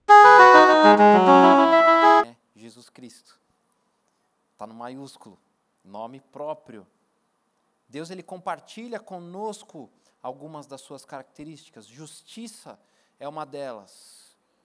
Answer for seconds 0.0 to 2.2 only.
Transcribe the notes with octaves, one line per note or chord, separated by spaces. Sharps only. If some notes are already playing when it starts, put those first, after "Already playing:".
G#4
B4
F#4
D#4
D#4
G#3
G#3
F#3
C#4
E4
E4
E5
E4
G#4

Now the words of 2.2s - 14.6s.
é Jesus Cristo. Está no maiúsculo, nome próprio. Deus ele compartilha conosco algumas das suas características. Justiça é uma delas.